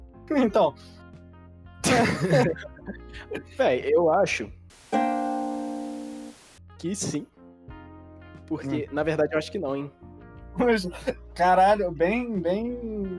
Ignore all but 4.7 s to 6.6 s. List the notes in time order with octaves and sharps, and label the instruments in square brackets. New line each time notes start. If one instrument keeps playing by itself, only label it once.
[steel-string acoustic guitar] A#3 D4 C5 G5